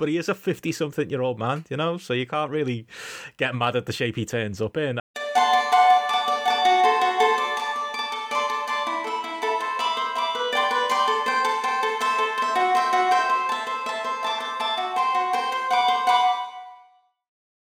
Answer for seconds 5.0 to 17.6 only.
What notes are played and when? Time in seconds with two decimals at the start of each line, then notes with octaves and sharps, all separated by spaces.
5.16 D5
5.35 F#5 A5 C6
5.53 D5
5.72 F#5 A5 C6
5.90 D5
6.09 F#5 A5 D6
6.28 D5
6.45 F#5 A5 D6
6.65 F#4
6.84 A4 C5
7.01 F#4
7.20 A4 C5
7.38 D5
7.57 A5 D6
7.76 D5
7.94 A5 D6
8.12 A4
8.31 D5 A5 C6
8.50 A4
8.68 D5 A5 C6
8.87 E4
9.04 A4 E5 B5
9.24 E4
9.42 A4 E5 B5
9.60 C5
9.79 E5 B5 D6
9.97 C5
10.15 E5 B5 D6
10.35 B4
10.53 D5 G5 C6
10.71 B4
10.89 D5 G5 C6
11.08 A4
11.26 C5 G5
11.45 A4
11.64 C5 G5
11.83 A4
12.01 C5 E5
12.19 A4
12.38 C5 E5
12.56 F#4
12.75 C5 E5 G5
12.93 F#4
13.11 C5 E5 G5
13.30 C5
13.49 E5 A5
13.67 C5
13.86 E5 A5
14.04 C5
14.23 E5 A5 D6
14.40 C5
14.60 E5 A5 D6
14.77 F#4
14.96 C5 G5 C6
15.15 F#4
15.33 C5 G5 C6
15.52 C5
15.70 F#5 B5 D6
15.88 C5
16.07 F#5 B5 D6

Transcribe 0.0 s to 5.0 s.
But he is a fifty-something-year-old man, you know, so you can't really get mad at the shape he turns up in.